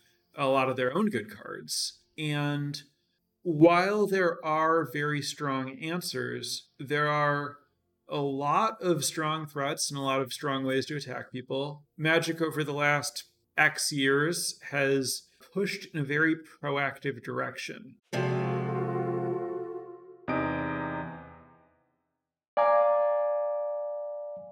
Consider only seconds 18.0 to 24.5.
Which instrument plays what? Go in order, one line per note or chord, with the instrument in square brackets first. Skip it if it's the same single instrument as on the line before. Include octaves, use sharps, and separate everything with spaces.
[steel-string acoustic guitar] C3 F3 G#3 [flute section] F4 F#4 A4
[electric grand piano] E2 C3 D#4 D#5 D#6 D7
[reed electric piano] D5 F5 G#5 A#5 D6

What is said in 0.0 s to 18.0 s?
a lot of their own good cards. And while there are very strong answers, there are a lot of strong threats and a lot of strong ways to attack people. Magic over the last X years has pushed in a very proactive direction.